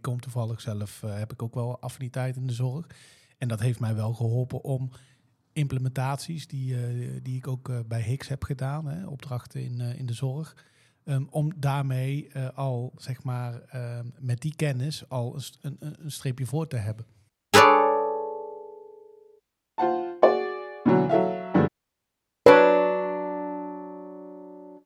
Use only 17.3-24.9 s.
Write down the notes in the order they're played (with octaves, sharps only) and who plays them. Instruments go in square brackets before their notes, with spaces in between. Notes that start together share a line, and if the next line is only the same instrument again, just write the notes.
[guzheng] G#4 A4 B4 C#5 D5
[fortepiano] F4 C5 F#5 A5
F#4 G#4 D5
B2 D3 E3 F#3
F#3 A4 E5 F5
G2 D3 F3 G#3 A3
[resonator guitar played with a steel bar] F#3 D4 [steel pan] B4 C#5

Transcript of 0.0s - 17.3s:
kom toevallig zelf, heb ik ook wel affiniteit in de zorg. En dat heeft mij wel geholpen om implementaties die, eh, die ik ook bij Higgs heb gedaan, hè, opdrachten in, eh, in de zorg. Ehm, om daarmee eh, al, zeg maar, ehm, met die kennis al een, een, een streepje voor te hebben.